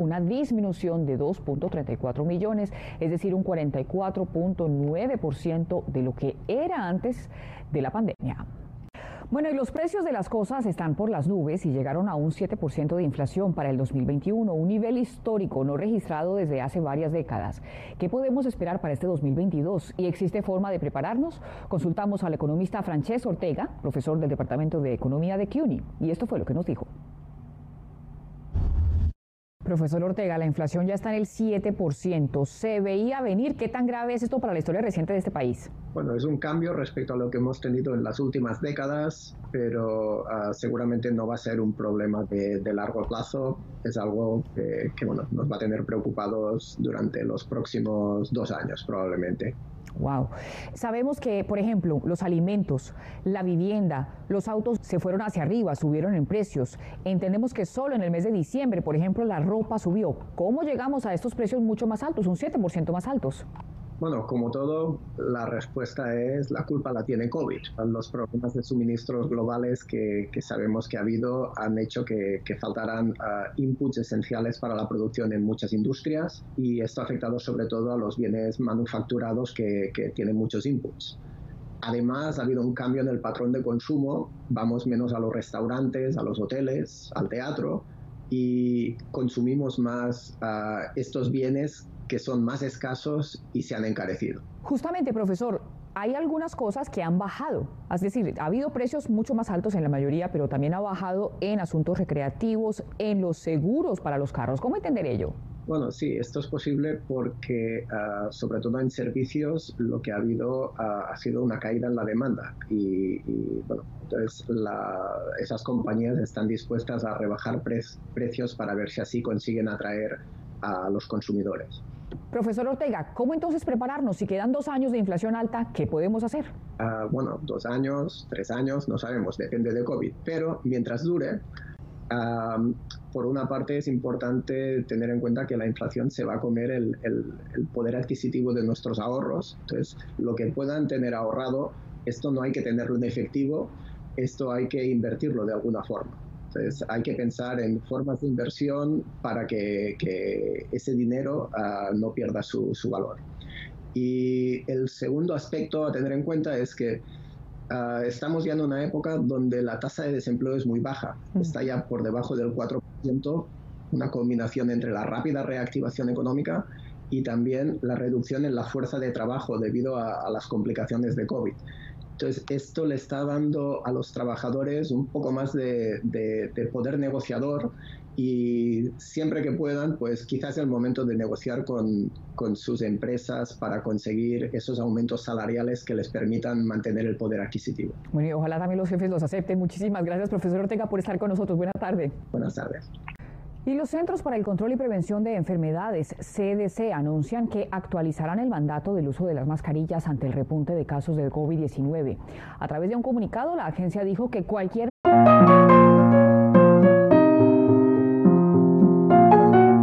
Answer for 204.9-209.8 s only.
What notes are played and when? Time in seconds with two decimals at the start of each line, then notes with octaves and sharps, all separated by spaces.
205.05 F4 F5
205.11 A#2
205.26 D#5 D#6
205.40 F3
205.47 C#5 C#6
205.69 A#2 C5 C6
205.97 A#2
206.11 C#5
206.26 A#2
206.54 F3 C5
206.82 F3 C#5
207.11 C3 D#4 D#5
207.39 C3
207.68 C3
207.96 C3
208.25 F3
208.53 C3
208.82 F3
209.10 A#2 F4 F5
209.31 G#4 G#5
209.39 A#2
209.53 F#4 F#5
209.67 A#2